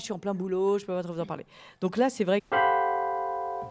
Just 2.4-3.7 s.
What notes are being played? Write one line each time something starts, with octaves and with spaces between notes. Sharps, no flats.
G4 A4 C5 F5 F#5 B5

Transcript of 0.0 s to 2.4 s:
suis en plein boulot, je peux pas trop vous en parler. Donc là, c'est vrai